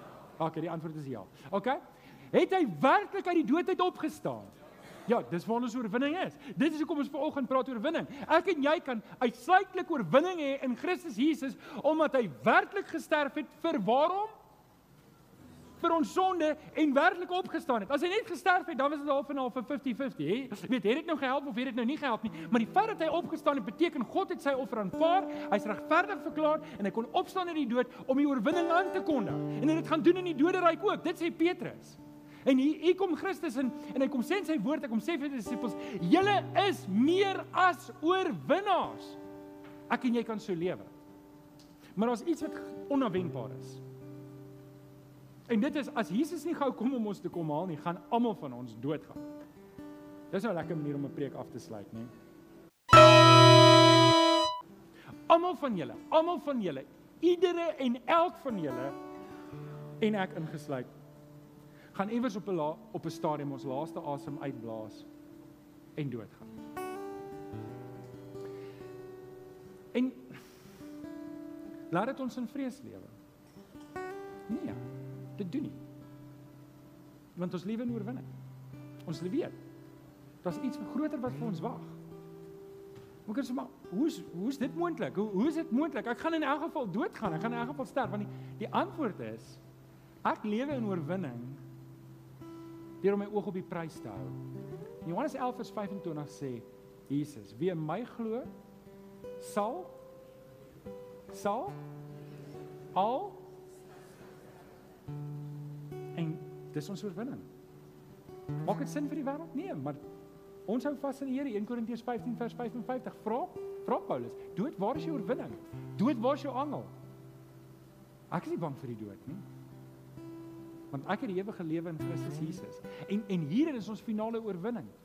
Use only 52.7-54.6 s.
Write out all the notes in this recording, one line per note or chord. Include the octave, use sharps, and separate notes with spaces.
B2 E4 D#5 B5 E6